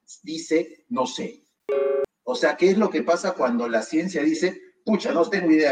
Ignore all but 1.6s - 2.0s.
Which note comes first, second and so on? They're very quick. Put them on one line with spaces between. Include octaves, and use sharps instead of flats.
G#4 C#5 G4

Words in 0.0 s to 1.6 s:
dice no sé.